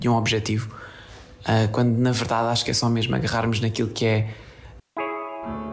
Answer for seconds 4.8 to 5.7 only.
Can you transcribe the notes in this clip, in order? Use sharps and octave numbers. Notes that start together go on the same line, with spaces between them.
E4 G#4 C#5
D2 A3